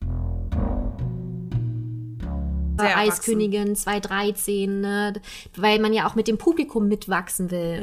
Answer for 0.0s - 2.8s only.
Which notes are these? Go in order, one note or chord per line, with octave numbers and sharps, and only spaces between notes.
E1
D1 G1
B2 F3
A#2 D#4
C#2 F3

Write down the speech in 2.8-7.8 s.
Eiskönigin 213, ne? weil man ja auch mit dem Publikum mitwachsen will.